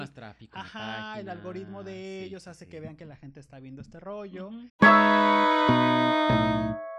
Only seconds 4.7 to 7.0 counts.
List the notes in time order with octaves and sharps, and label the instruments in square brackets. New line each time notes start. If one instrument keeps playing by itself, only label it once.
[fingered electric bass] G#3 [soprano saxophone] D#4 [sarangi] B4 [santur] C#5 E5 E6
[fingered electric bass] B2
B1 A2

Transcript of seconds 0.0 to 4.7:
más tráfico. Ajá, el algoritmo de Sí, ellos hace sí. que vean que la gente está viendo este rollo